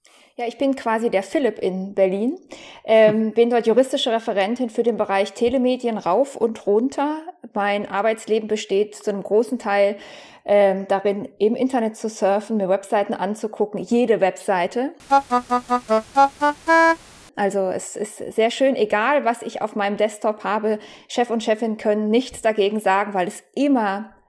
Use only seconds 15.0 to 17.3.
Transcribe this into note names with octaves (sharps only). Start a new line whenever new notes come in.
C#4
B3
B3
B3
A3
C#4
D4
E4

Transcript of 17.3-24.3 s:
Also es ist sehr schön, egal was ich auf meinem Desktop habe, Chef und Chefin können nichts dagegen sagen, weil es immer